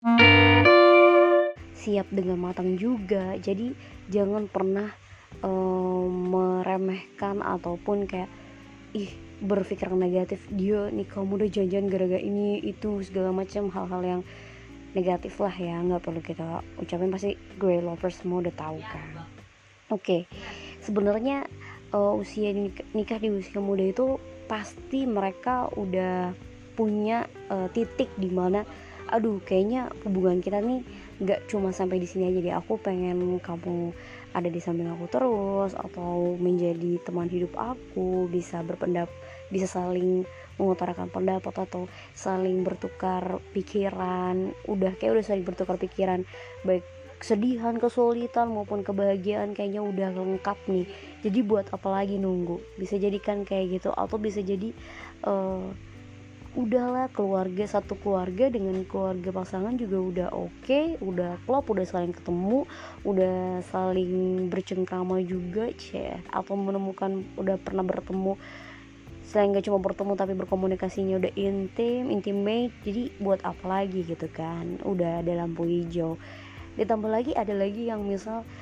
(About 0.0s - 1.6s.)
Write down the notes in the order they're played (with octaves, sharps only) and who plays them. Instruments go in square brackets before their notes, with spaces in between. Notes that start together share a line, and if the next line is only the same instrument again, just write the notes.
[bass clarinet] A#3
[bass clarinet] G2 [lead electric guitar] B3 A#4
[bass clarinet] F4 [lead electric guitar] D5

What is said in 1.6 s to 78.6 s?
siap dengan matang juga. Jadi jangan pernah um, meremehkan ataupun kayak ih berpikir negatif dia nih kamu udah janjian gara-gara ini itu segala macam hal-hal yang negatif lah ya nggak perlu kita ucapin. Pasti gue lovers semua udah tahu kan. oke okay. sebenarnya uh, usia nikah, nikah di usia muda itu pasti mereka udah punya uh, titik di mana aduh kayaknya hubungan kita nih nggak cuma sampai di sini aja deh. Aku pengen kamu ada di samping aku terus atau menjadi teman hidup aku bisa berpendapat bisa saling mengutarakan pendapat atau saling bertukar pikiran. Udah kayak udah saling bertukar pikiran baik kesedihan kesulitan maupun kebahagiaan kayaknya udah lengkap nih. Jadi buat apa lagi nunggu? Bisa jadikan kayak gitu atau bisa jadi uh, udahlah keluarga satu keluarga dengan keluarga pasangan juga udah oke okay, udah klop udah saling ketemu udah saling bercengkrama juga cie. Atau menemukan udah pernah bertemu selain gak cuma bertemu tapi berkomunikasinya udah intim intimate jadi buat apa lagi gitu kan? Udah ada lampu hijau. Ditambah lagi ada lagi yang misal